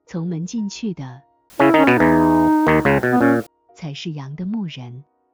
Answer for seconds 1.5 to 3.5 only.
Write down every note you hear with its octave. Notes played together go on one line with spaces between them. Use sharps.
C#3 C#4 E4
D#3 C#4 D#4
B2 B3
E2 E3 D#4
D#2 D#3
C#2 C#3
B2
B3
A#2 C#4